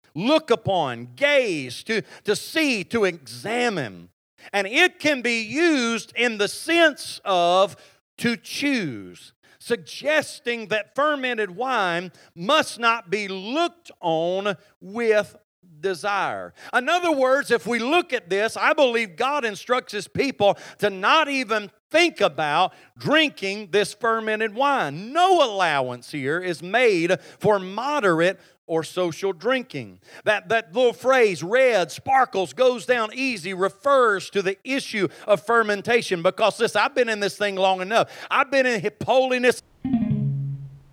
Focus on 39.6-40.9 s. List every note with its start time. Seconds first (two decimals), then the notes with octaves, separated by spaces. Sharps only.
39.85 C4
39.93 A#3
40.02 G#3
40.10 C#3